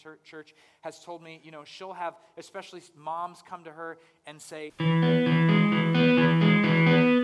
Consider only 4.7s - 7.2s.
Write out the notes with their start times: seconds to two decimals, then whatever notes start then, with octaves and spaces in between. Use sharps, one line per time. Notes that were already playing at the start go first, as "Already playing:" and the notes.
4.80 E3
5.02 B3
5.26 E3
5.49 G#3
5.72 E3
5.94 B3
6.17 E3
6.41 G#3
6.64 E3
6.86 B3